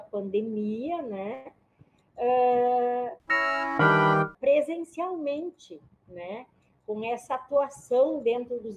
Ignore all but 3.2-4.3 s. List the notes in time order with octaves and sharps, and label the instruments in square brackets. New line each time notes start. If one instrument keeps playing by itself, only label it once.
[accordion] C#4 E4 [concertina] E6 F6 [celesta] A#6 C#7
[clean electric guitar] D#3 G3 [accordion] E3 G5 [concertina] D4 B5 [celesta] F6 F#6